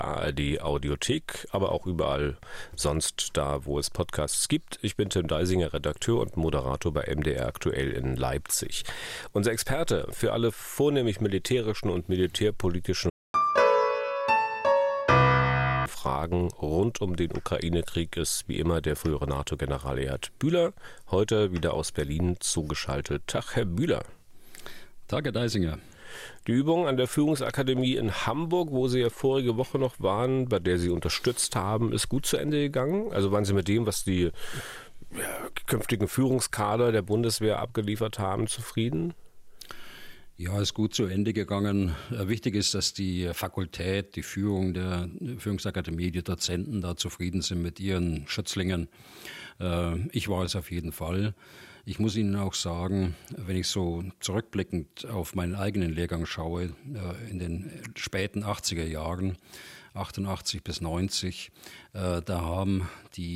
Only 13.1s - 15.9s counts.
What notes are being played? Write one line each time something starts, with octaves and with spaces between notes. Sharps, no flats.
D6
A4 B4 C#5
A5
C#5 A#5
C2 B4 D6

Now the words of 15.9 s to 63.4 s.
Fragen rund um den Ukraine-Krieg ist wie immer der frühere NATO-General Erhard Bühler, heute wieder aus Berlin zugeschaltet. Tag, Herr Bühler. Herr Deisinger. Die Übung an der Führungsakademie in Hamburg, wo Sie ja vorige Woche noch waren, bei der Sie unterstützt haben, ist gut zu Ende gegangen. Also waren Sie mit dem, was die ja, künftigen Führungskader der Bundeswehr abgeliefert haben, zufrieden? Ja, ist gut zu Ende gegangen. Äh, wichtig ist, dass die Fakultät, die Führung der Führungsakademie, die Dozenten da zufrieden sind mit ihren Schützlingen. Äh, ich war es auf jeden Fall. Ich muss Ihnen auch sagen, wenn ich so zurückblickend auf meinen eigenen Lehrgang schaue, äh, in den späten 80er Jahren, 88 bis 90, da haben die